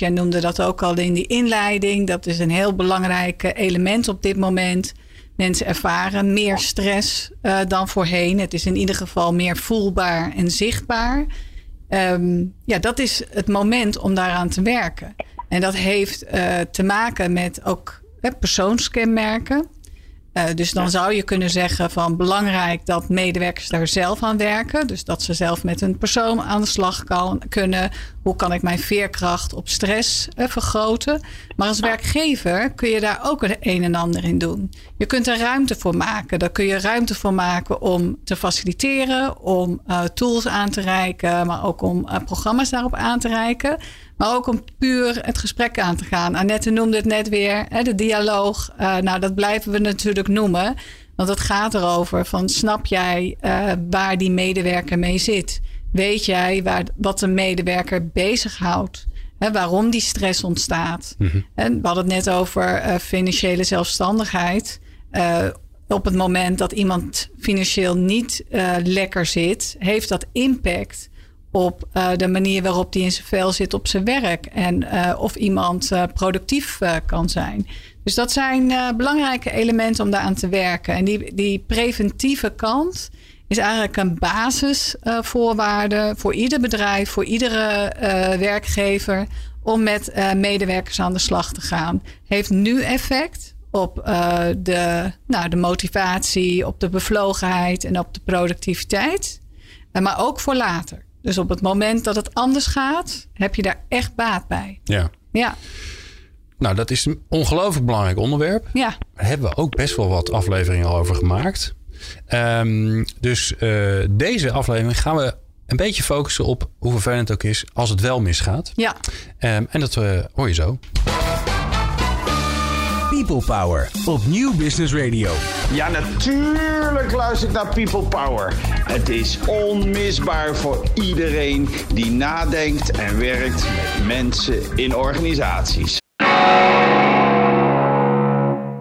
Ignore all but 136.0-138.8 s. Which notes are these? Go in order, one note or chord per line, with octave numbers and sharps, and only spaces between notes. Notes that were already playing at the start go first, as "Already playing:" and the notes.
C#2 F#4